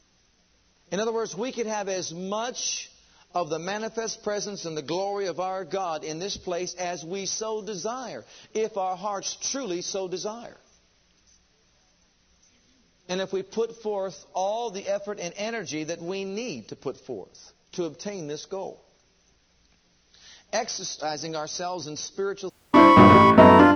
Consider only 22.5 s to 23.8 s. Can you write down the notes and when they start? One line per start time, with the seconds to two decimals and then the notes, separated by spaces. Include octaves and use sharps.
22.74 D4 E4 C5 B5 C#6
22.96 A#1 G2 F3
23.10 A1 G4
23.38 F#2 A3 B3 E4 D#5 A#5
23.59 D4 F4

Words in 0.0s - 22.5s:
In other words, we can have as much of the manifest presence and the glory of our God in this place as we so desire, if our hearts truly so desire. And if we put forth all the effort and energy that we need to put forth to obtain this goal. Exercising ourselves in spiritual